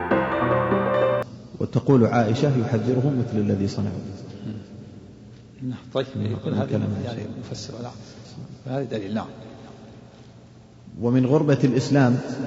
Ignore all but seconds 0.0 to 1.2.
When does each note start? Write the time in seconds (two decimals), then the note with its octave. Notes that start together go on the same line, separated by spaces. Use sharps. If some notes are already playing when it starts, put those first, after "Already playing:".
Already playing: F2 F3
0.11 C2 C5
0.32 D5
0.41 B2
0.51 C5
0.71 G3 D5
0.86 C5
0.94 D5
1.01 C5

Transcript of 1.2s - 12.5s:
وتقول عائشة يحذرهم مثل الذي صنعوا. نعم طيب يكون هذا يعني مفسر نعم هذا دليل نعم. ومن غربة الإسلام